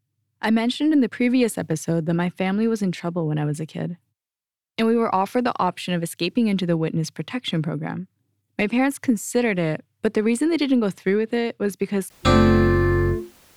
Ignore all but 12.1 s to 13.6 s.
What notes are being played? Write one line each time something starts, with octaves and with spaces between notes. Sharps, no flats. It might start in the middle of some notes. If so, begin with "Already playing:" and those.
F#1 A3 B3 C4 D4 F4